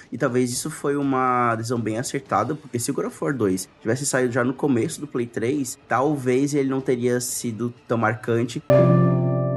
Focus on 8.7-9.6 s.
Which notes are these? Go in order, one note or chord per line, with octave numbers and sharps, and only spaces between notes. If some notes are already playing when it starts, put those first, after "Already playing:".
Already playing: C3 D5
F3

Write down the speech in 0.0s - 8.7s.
E talvez isso foi uma decisão bem acertada, porque se o God of War 2 tivesse saído já no começo do Play 3, talvez ele não teria sido tão marcante